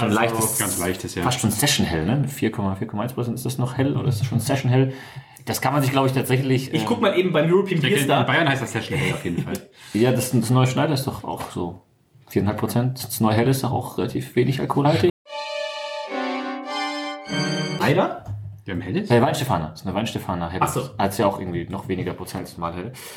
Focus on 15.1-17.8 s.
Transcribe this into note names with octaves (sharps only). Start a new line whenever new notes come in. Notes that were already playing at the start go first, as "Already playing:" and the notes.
D5 D#5 A5
C4 D4 F#4 G4 C#5
D4 G#4 D5 G5 C6
D3 D#3 F#3 F#4 G6 C#7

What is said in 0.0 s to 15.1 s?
Ein leichtes, ganz leichtes, ja. Fast schon Session hell, ne? 4,4,1 Prozent. Ist das noch hell oder ist das schon Session hell? Das kann man sich, glaube ich, tatsächlich. Ich ähm, guck mal eben beim European Beer In Star. Bayern heißt das Session Hell auf jeden Fall. Ja, das, das neue Schneider ist doch auch so 4,5 Prozent. Das neue hell ist doch auch relativ wenig alkoholhaltig.